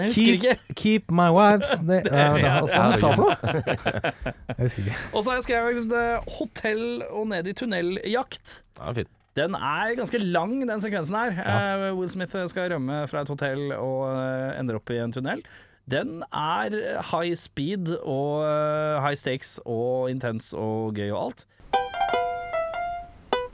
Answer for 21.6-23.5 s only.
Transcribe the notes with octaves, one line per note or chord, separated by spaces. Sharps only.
B4 G5
F5
G5
B4 F5
E5
F5
B4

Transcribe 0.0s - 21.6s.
Jeg husker Keep, ikke. keep my wives det, ja, det, Ja, Hva han sa for noe? Jeg husker ikke. Og så har jeg skrevet eh, hotell og ned i tunneljakt. Ja, fint. Den er ganske lang, den sekvensen her. Eh, Will Smith skal rømme fra et hotell og eh, ender opp i en tunnel. Den er high speed og eh, high stakes og intens og gøy og alt.